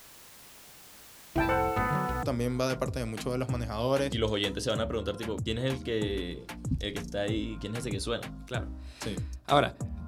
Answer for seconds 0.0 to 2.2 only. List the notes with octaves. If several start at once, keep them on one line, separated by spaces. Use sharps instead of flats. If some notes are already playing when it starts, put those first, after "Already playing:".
F1 C2 E4 G5 A5
A4 C5 F#5
F#1 F#2 A2 B3
D3 D#3 F#3
B1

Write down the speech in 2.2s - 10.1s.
también va de parte de muchos de los manejadores. Y los oyentes se van a preguntar, tipo, ¿quién es el que, el que está ahí? ¿Quién es ese que suena? Claro. Sí. Ahora,